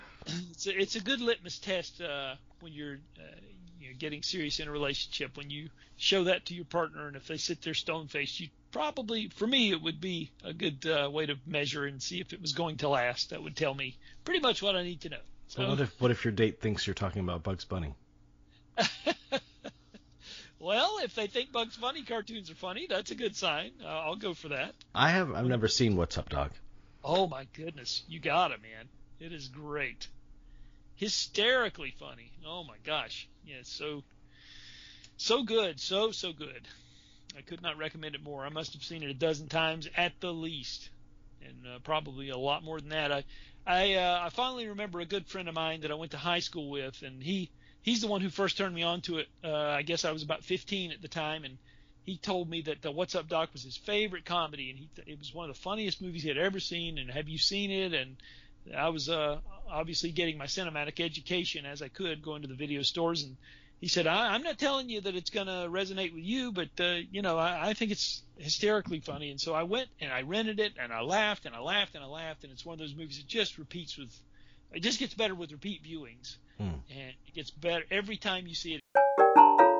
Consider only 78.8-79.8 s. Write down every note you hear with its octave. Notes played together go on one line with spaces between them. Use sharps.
C#5 G#5
G4 A#4 D5 G5
D4 A5 A#5 C6
F4 A4 C#5 F5 A#5 B5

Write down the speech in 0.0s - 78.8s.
it's a, it's a good litmus test uh, when you're uh, you know, getting serious in a relationship. When you show that to your partner, and if they sit there stone faced, you probably, for me, it would be a good uh, way to measure and see if it was going to last. That would tell me pretty much what I need to know. So, well, what if what if your date thinks you're talking about Bugs Bunny? well, if they think Bugs Bunny cartoons are funny, that's a good sign. Uh, I'll go for that. I have I've never seen What's Up, Dog. Oh my goodness, you got it, man. It is great. Hysterically funny. Oh my gosh. Yeah, so so good, so so good. I could not recommend it more. I must have seen it a dozen times at the least, and uh, probably a lot more than that. I I uh, I finally remember a good friend of mine that I went to high school with, and he he's the one who first turned me on to it. Uh, I guess I was about 15 at the time, and he told me that the What's Up Doc was his favorite comedy, and he it was one of the funniest movies he had ever seen. And have you seen it? And I was uh, obviously getting my cinematic education as I could, going to the video stores, and he said, I, am not telling you that it's going to resonate with you, but uh, you know, I, I think it's hysterically funny. And so I went and I rented it, and I laughed and I laughed and I laughed, and it's one of those movies that just repeats with, it just gets better with repeat viewings, hmm. and it gets better every time you see it.